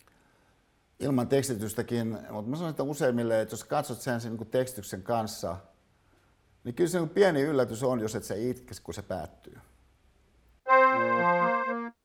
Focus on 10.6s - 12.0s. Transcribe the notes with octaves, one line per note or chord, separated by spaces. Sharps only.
C4 C5
A#2
F3
A#3
A#3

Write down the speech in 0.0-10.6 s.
ilman tekstitystäkin, mutta mä sanoin, että useimmille, että jos katsot sen, sen niin tekstityksen kanssa, niin kyllä se niin pieni yllätys on, jos et sä itke, kun se päättyy.